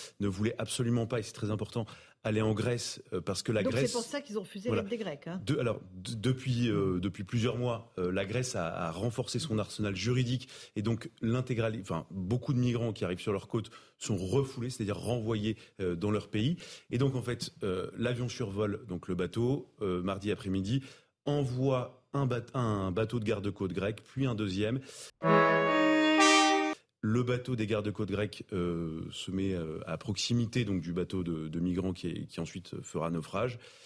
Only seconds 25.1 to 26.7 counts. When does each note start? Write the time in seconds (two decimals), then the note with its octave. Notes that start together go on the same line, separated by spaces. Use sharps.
25.23 E3 G#3 C#5
25.67 D#4
26.18 G4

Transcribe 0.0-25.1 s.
ne voulait absolument pas, et c'est très important, aller en Grèce euh, parce que la Donc Grèce. C'est pour ça qu'ils ont refusé l'aide des Grecs. Hein. De, alors depuis euh, depuis plusieurs mois, la Grèce a, a, renforcé son arsenal juridique et donc l'intégralité, enfin beaucoup de migrants qui arrivent sur leur côte sont refoulés, c'est-à-dire renvoyés dans leur pays. Et donc en fait, l'avion survole donc le bateau mardi après-midi envoie un, bateau de garde-côte grec, puis un deuxième.